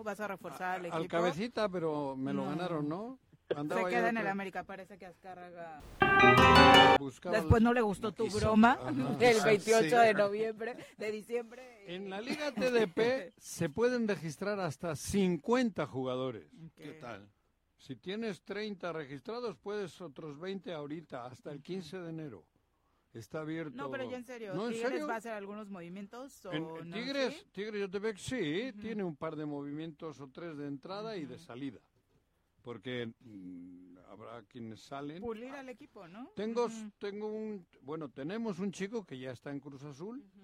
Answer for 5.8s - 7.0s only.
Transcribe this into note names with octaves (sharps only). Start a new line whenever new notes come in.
G4
B2 G4 D#6 B6
E2 C4 C5 B5
C#4 C#5 F#5 A5
A#4 D5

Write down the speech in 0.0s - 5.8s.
¿Vas a reforzar al equipo? Al cabecita, pero me lo No. ganaron, ¿no? Se queda en el pre- América, parece que Azcárraga...